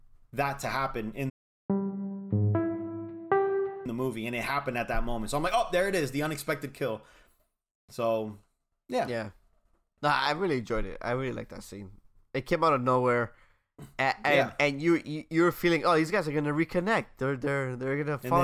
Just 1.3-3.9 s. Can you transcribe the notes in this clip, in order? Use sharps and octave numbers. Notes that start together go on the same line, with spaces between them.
G3
G#2
E4
G4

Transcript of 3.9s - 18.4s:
the movie, and it happened at that moment. So I'm like, oh, there it is, the unexpected kill. So, yeah, Yeah. No, I really enjoyed it. I really liked that scene. It came out of nowhere. And, and, Yeah. and you, you you were feeling oh these guys are gonna reconnect they're they're they're gonna fall